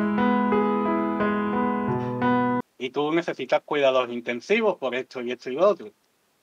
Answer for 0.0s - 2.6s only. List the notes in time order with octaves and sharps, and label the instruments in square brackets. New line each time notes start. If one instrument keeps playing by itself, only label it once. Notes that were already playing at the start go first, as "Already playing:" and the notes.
Already playing: [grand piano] G#3 E4
B3
G#4
E4
G#3
B3
B2
B3